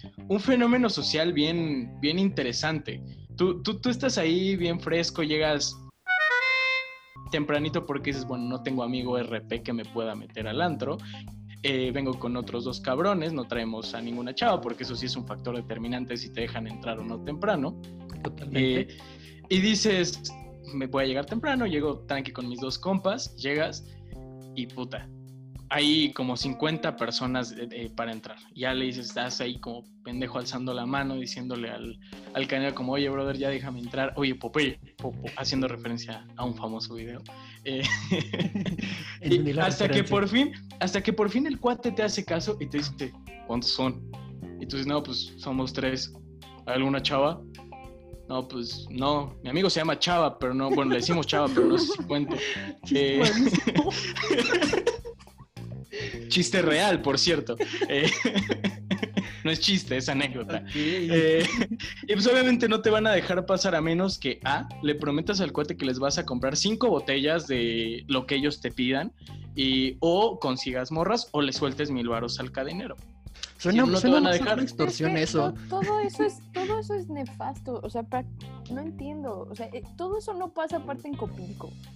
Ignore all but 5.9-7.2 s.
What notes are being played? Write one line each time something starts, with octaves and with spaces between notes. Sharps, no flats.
F#5
D#5
B4
C5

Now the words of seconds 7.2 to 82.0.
tempranito porque dices, bueno, no tengo amigo RP que me pueda meter al antro. Eh, vengo con otros dos cabrones, no traemos a ninguna chava porque eso sí es un factor determinante si te dejan entrar o no temprano. totalmente. Eh, y dices, me voy a llegar temprano, llego tranqui con mis dos compas, llegas y puta, hay como 50 personas eh, eh, para entrar. Ya le dices, estás ahí como pendejo alzando la mano, diciéndole al, al canal como, oye, brother, ya déjame entrar. Oye, Popeye, Popo, haciendo referencia a un famoso video. Eh, y hasta que por fin, hasta que por fin el cuate te hace caso y te dice, ¿cuántos son? Y tú dices, no, pues somos tres. ¿Hay alguna chava? No, pues no. Mi amigo se llama Chava, pero no, bueno, le decimos Chava, pero no sé si cuente. Eh, chiste real, por cierto. Eh, no es chiste, es anécdota. Eh, y pues obviamente no te van a dejar pasar a menos que A, le prometas al cuate que les vas a comprar cinco botellas de lo que ellos te pidan y o consigas morras o le sueltes mil varos al cadenero. Suena, no te suena van a dejar. extorsión Es que eso. to- Todo eso es, todo eso es nefasto. O sea, no entiendo. O sea, eh, todo eso no pasa aparte en Copilco.